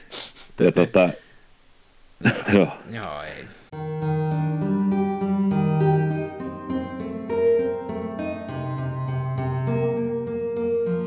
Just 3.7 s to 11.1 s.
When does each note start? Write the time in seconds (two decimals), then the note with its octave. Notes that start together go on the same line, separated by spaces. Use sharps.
3.72 D#3
4.02 D#3
4.31 D4
4.61 G3
4.91 G4
5.21 G3
5.51 D#3
5.80 G4
6.10 D#4
6.40 C4
6.70 C4
7.00 A3
7.29 A#4
7.59 C4
7.89 A3
8.19 D#4
8.48 C3
8.78 C3
9.08 C3
9.38 C3
9.67 A#3
9.97 A#3
10.27 A#3
10.56 A#3
10.86 F3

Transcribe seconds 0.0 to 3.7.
Ja tota, joo, Joo, ei.